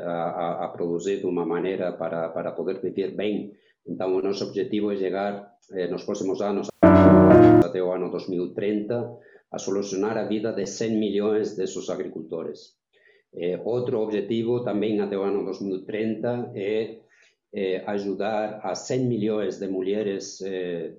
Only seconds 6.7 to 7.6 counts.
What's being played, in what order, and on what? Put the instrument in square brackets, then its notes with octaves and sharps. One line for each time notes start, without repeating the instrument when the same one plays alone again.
[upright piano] F#2 D4 E4
D#3
F#3
A#2 D#4 F4